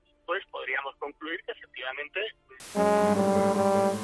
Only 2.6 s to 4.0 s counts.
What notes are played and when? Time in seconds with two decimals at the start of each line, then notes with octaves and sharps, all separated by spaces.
2.76 F#2 G#3
2.96 G2
3.06 G#2
3.16 A2 G3
3.35 A2
3.55 G#2 G3
3.74 A2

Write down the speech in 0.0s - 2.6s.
pues podríamos concluir que efectivamente